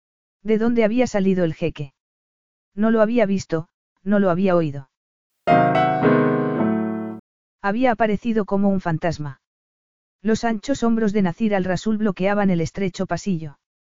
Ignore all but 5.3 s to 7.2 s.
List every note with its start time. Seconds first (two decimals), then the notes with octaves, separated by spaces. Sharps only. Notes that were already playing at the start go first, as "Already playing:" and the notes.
5.47 C3 D#3 F#3 D#5 F5
5.75 E5 F#5
6.02 C3 D#3 G#3 B3
6.56 A2 F#3 A3